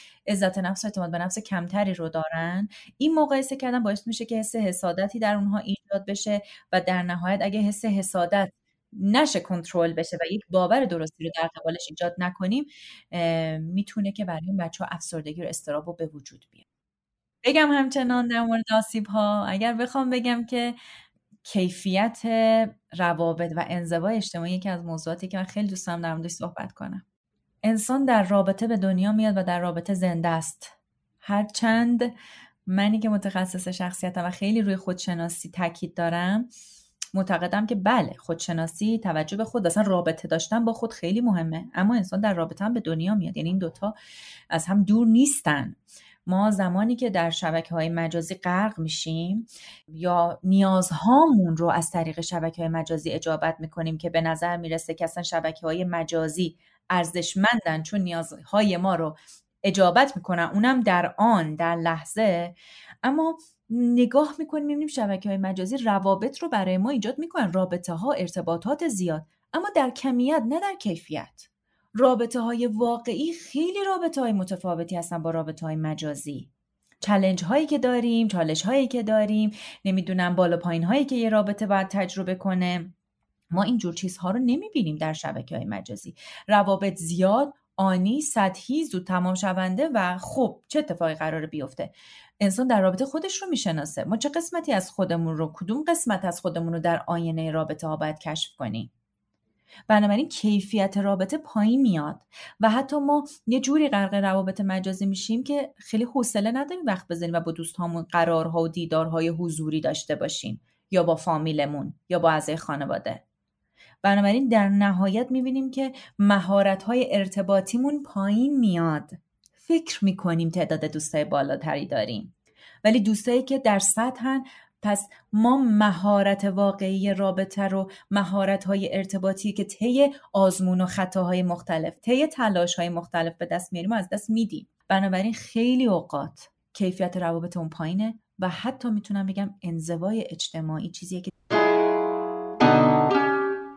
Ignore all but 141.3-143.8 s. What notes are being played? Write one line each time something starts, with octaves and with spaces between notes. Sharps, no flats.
F#3 G#3 E4 F4 G#4
B2 D3 B3 D#4 F#5 A5
C#4 G4